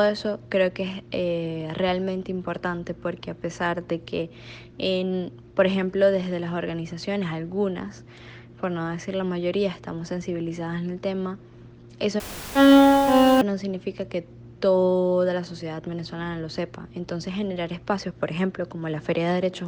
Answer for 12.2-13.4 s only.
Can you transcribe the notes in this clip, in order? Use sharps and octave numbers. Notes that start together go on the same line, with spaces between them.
C#4
C4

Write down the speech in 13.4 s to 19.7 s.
no significa que toda la sociedad venezolana lo sepa. Entonces generar espacios, por ejemplo, como la Feria de Derechos